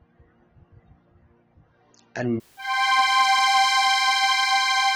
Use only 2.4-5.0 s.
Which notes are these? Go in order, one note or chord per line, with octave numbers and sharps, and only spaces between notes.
G5 C6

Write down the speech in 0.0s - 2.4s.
And